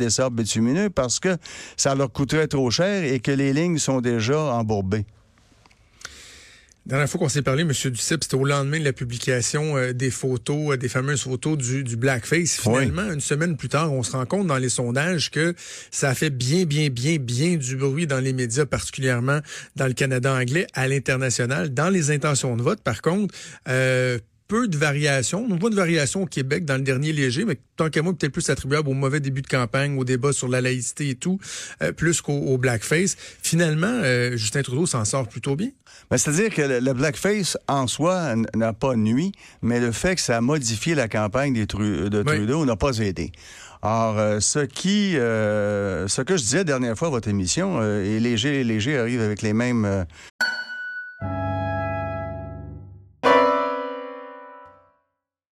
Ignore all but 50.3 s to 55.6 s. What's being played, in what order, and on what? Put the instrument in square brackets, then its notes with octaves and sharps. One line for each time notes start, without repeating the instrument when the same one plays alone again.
[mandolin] F#6
[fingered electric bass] D2 F#3 C#4 [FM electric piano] G2 [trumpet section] E5 G#5
[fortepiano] C4 C#4 B4 C#5 D5 E5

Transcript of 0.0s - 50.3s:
des sables bitumineux parce que ça leur coûterait trop cher et que les lignes sont déjà embourbées. La dernière fois qu'on s'est parlé, M. Duceppe, c'était au lendemain de la publication euh, des photos, euh, des fameuses photos du, du blackface. Finalement, une semaine plus tard, on se rend compte dans les sondages que ça a fait bien, bien, bien, bien du bruit dans les médias, particulièrement dans le Canada anglais, à l'international. Dans les intentions de vote, par contre, euh, peu de variations. On voit de variations au Québec dans le dernier léger, mais tant qu'à moi, peut-être plus attribuable au mauvais début de campagne, au débat sur la laïcité et tout, euh, plus qu'au blackface. Finalement, euh, Justin Trudeau s'en sort plutôt bien. Ben, c'est-à-dire que le, blackface en soi n'a pas nuit, mais le fait que ça a modifié la campagne des de Trudeau n'a pas aidé. Alors, ce qui, ce que je disais dernière fois à votre émission, et Léger, Léger arrive avec les mêmes,